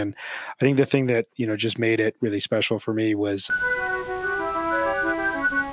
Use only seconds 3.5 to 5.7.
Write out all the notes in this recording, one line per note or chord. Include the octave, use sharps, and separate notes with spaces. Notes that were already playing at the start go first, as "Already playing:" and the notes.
Already playing: F#6
B4
F#4
B4
F#4
G4 F#6
E4
E6
E4
C#5 F#6
G4
F#6
E4
G4 G6
C#4
F#6
C#4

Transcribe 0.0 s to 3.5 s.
And I think the thing that you know just made it really special for me was